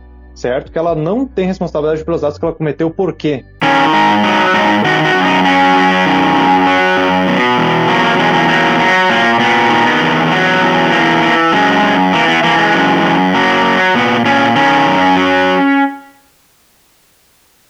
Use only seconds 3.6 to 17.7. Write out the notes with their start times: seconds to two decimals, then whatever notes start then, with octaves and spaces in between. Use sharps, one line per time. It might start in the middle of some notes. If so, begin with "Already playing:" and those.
3.63 D#3 C#4
3.93 G#2 D#4
4.23 F#3 D#4
4.54 G#2 D#4
4.84 D#3 F#4
5.05 F#4
5.15 F#2
5.24 D#4
5.45 F#3 C#4
5.76 F#2
6.06 D#3
6.36 F#2
6.67 F#3
6.97 F#2
7.27 B2
7.58 E2
7.88 F#3 A#3
8.03 A#3
8.18 E2 G#3
8.33 A#3
8.48 F#3 A#3
8.79 F#3
9.10 A#2 A#3
9.40 A#2 B3
9.70 D#3
10.01 E2
10.31 F#3
10.61 E2
10.92 E3 A#3
11.22 E3
11.52 F#2 G#3
11.82 F#2
12.13 E3 A#3
12.28 B3
12.43 E3 A#3
12.58 G#3
12.74 F#2
13.04 F#2
13.34 F#3 A#3
13.65 F#3
13.95 A#2 B3
14.25 A#2 C#4
14.56 D#3 C#4
14.86 F#2
15.17 F#3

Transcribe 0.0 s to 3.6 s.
certo? Que ela não tem responsabilidade pelos atos que ela cometeu, por quê?